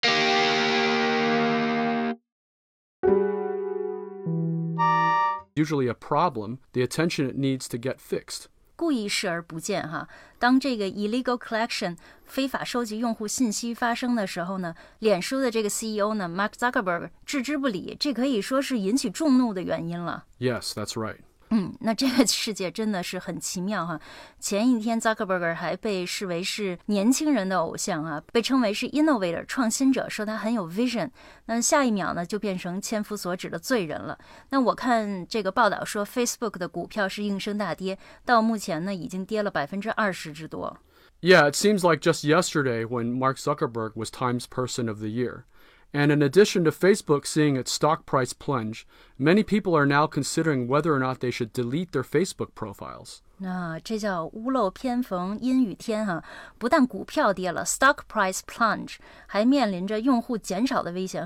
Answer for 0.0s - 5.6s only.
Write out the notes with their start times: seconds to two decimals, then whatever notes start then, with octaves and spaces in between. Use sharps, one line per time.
0.04 A#3 G4
3.03 G3 F#4 G#4
4.26 E3
4.79 D5 A#5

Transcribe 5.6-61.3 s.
usually a problem, the attention it needs to get fixed. 故意视而不见哈。当这个 illegal collection 非法收集用户信息发生的时候呢，脸书的这个 CEO 呢，Mark Zuckerberg 置之不理，这可以说是引起众怒的原因了。Yes, that's right. 嗯，那这个世界真的是很奇妙哈。前一天 Zuckerberg 还被视为是年轻人的偶像啊，被称为是 innovator 创新者，说他很有 vision。那下一秒呢，就变成千夫所指的罪人了。那我看这个报道说，Facebook 的股票是应声大跌，到目前呢已经跌了百分之二十之多。Yeah, it seems like just yesterday when Mark Zuckerberg was Times Person of the Year. And in addition to Facebook seeing its stock price plunge, many people are now considering whether or not they should delete their Facebook profiles. 那这叫屋漏偏逢阴雨天哈、不但股票跌了，stock price plunge，还面临着用户减少的危险。